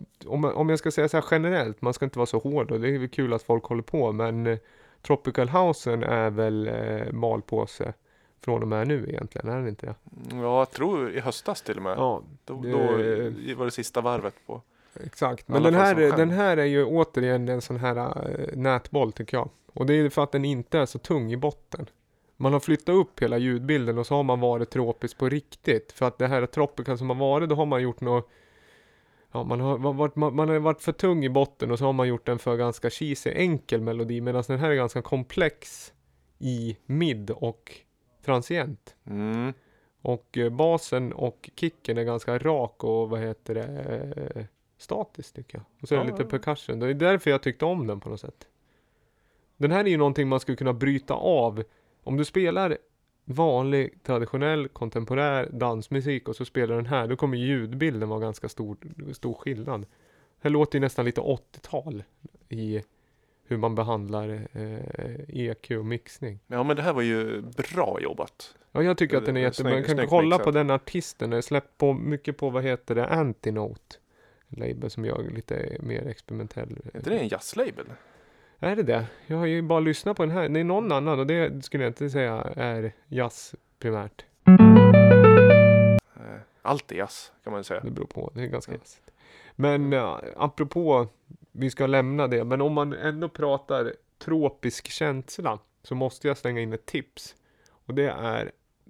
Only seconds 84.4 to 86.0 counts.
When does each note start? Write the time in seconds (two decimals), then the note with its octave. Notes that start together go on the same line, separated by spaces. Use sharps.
84.47 F#3
84.59 A2 F#3 A3
84.76 B4
84.94 D5
85.11 B4
85.24 A4
85.37 B4
85.50 D5